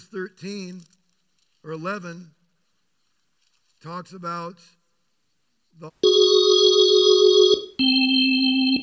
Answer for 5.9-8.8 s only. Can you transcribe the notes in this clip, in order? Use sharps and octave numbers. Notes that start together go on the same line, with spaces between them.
F#4 G#4
C4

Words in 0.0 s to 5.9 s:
13 or 11 talks about the